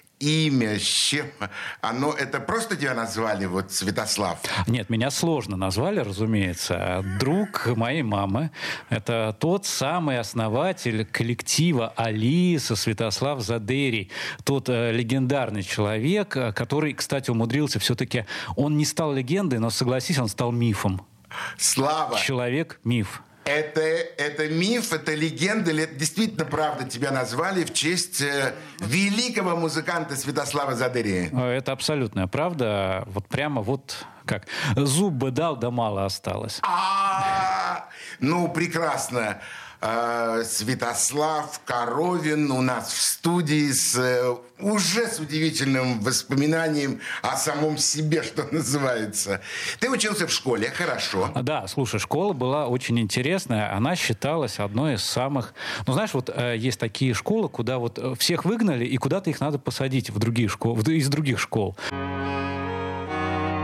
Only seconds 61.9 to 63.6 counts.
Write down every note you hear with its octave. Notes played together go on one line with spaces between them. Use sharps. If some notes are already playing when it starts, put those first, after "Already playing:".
Already playing: F#2 C#3
G#4
A#4
F#2 D#3 F#4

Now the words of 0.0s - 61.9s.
имя, с чем оно, это просто тебя назвали, вот Святослав? Нет, меня сложно назвали, разумеется. Друг моей мамы– это тот самый основатель коллектива «Алиса» Святослав Задерий. Тот э, легендарный человек, э, который, кстати, умудрился все-таки... Он не стал легендой, но, согласись, он стал мифом. Слава! Человек-миф. Это, это миф, это легенда, или это действительно правда тебя назвали в честь э, великого музыканта Святослава Задырия? Э, Это абсолютная правда. Вот прямо вот как зуб бы дал, да мало осталось. А, ну, прекрасно. Э, Святослав Коровин у нас в студии с э, уже с удивительным воспоминанием о самом себе, что называется. Ты учился в школе, хорошо. А, Да, слушай, школа была очень интересная. Она считалась одной из самых... Ну, знаешь, вот э, есть такие школы, куда вот э, всех выгнали, и куда-то их надо посадить в другие школы, из других школ.